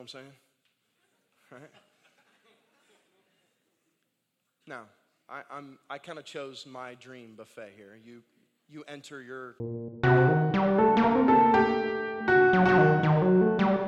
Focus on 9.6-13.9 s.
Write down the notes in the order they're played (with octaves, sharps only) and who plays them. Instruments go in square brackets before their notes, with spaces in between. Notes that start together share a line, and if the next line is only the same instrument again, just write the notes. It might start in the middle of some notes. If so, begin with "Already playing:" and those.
Already playing: [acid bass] A#2
[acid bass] C3 [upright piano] F#4
[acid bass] D#3
G3
[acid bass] A3 [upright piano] A4
[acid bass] A#3
[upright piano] A#4
[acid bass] C4
[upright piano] A4
[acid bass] A#3
[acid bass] A3 [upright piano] G4
[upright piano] F#4
[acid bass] F#3
[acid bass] F#3 [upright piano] F#4
[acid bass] D#3
D#3
F#3
A3
G3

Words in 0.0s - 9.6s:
I'm saying? Right? Now, I, I'm, I kind of chose my dream buffet here. You, you enter your